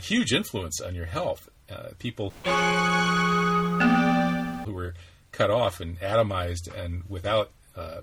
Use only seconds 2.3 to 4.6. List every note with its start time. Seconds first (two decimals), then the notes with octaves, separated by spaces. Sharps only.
2.46 F3 G#4 C#5 G#5 C#6 D#6 F#6
3.80 A#3 B3 D5 G5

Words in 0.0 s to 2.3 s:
huge influence on your health. Uh, people